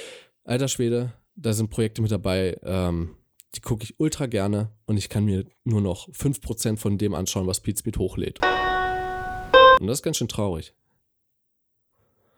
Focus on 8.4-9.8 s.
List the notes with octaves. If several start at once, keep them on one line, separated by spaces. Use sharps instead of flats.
F#4
C5